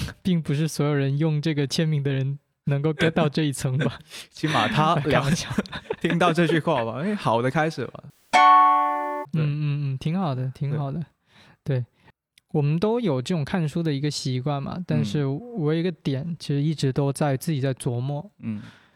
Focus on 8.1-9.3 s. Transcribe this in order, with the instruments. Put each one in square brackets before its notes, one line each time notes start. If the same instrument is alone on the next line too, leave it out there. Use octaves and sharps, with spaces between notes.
[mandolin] D4 F#4 C#6